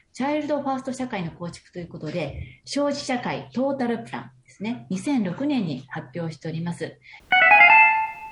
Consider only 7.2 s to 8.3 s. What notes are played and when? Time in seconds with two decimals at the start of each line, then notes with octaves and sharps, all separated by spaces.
7.32 F#5
7.42 E5
7.51 G#5
7.60 F5
7.70 A5